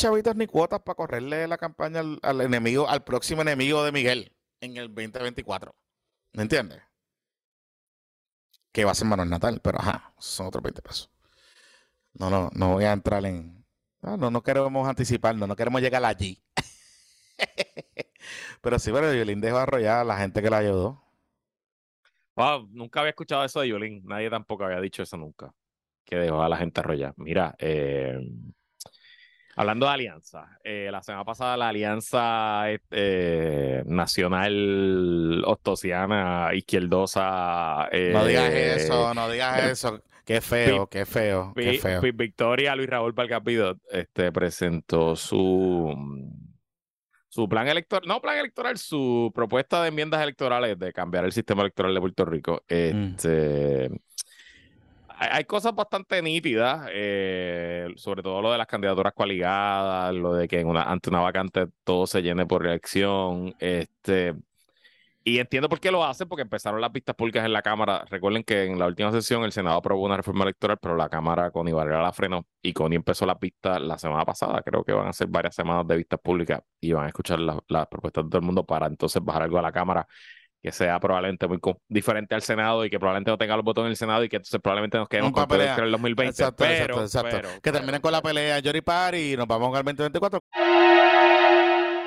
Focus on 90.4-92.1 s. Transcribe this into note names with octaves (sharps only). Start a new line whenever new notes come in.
F4 D#5 E5 F#5 G#5 A#5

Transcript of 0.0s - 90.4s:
chavitos ni cuotas para correrle la campaña al, al enemigo, al próximo enemigo de Miguel en el 2024. ¿Me entiendes? Que va a ser Manuel Natal, pero ajá, son otros 20 pesos. No, no, no voy a entrar en. No, no, no queremos anticiparnos, no queremos llegar allí. pero sí, pero Yolín dejó arrollar a la gente que la ayudó. Wow, nunca había escuchado eso de Yolín. Nadie tampoco había dicho eso nunca. Que dejó a la gente arrollar. Mira, eh, hablando de alianza, eh, la semana pasada la alianza eh, nacional ostosiana izquierdosa. no digas eso, no digas eso. Qué feo, qué feo, qué feo. Victoria Luis Raúl Valcapido este, presentó su, su plan electoral, no plan electoral, su propuesta de enmiendas electorales de cambiar el sistema electoral de Puerto Rico. Mm. Este, hay, cosas bastante nítidas, eh, sobre todo lo de las candidaturas coaligadas, lo de que en una, ante una vacante todo se llene por elección. Este, y entiendo por qué lo hacen, porque empezaron las vistas públicas en la Cámara. Recuerden que en la última sesión el Senado aprobó una reforma electoral, pero la Cámara con Ibarra la frenó y Connie empezó las vistas la semana pasada. Creo que van a ser varias semanas de vistas públicas y van a escuchar las propuestas de todo el mundo para entonces bajar algo a la Cámara que sea probablemente muy diferente al Senado y que probablemente no tenga los votos en el Senado y que entonces probablemente nos quedemos con el el 2020. Exacto, exacto, exacto. que terminen con la pelea Jory Party y nos vamos al 2024